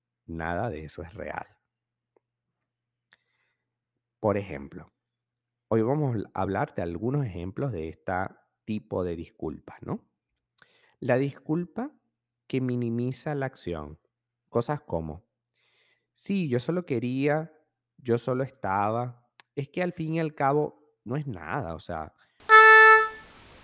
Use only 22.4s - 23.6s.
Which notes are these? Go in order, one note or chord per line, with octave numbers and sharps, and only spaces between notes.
A4